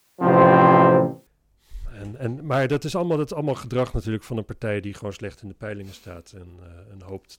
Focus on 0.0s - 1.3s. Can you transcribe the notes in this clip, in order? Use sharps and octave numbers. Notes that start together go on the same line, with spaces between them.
A1 C3 F3 C4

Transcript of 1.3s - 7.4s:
En, en, maar dat is, allemaal, dat is allemaal gedrag natuurlijk van een partij die gewoon slecht in de peilingen staat en, uh, en hoopt.